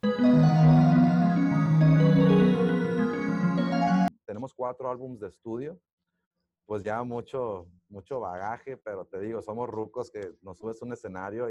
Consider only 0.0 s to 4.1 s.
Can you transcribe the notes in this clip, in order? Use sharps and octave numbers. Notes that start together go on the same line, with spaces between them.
G#3 B4
B3
D#5
D#3
F#5
D#3
F5
B3
D#5
F3 F5
B3
F3
G#3
C#4
D#3
D#3
C#4 D#5
F#3 B4
C#4
A#4
F#3 G#4
B3 A#4
F3
B3
F3
G#3
C#4
F3
F3
A#3 C#5
C#4 F5
G#5
F#3 F#5